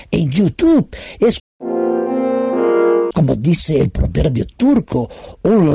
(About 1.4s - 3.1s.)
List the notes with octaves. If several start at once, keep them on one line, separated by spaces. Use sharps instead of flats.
B2 F3 A#3 C4 F4 G4
A#2 C4
F#2 G3 G#3 A#3 F4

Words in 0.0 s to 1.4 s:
en YouTube. Es